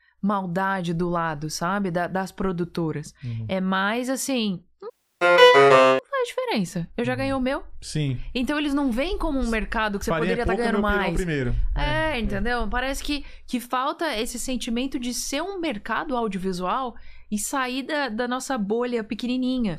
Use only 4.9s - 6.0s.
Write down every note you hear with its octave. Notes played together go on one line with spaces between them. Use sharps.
F3
B4
C#3
C3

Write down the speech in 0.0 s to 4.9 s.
maldade do lado, sabe? Da- das produtoras. Uhum. É mais assim,